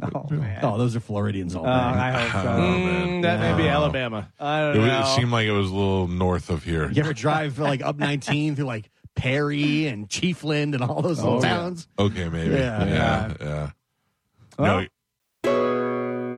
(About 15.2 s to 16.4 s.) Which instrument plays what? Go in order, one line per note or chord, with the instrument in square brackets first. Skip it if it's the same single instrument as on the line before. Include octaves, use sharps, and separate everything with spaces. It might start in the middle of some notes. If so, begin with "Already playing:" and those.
[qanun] B2 G#4 E5 [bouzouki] B4 C#5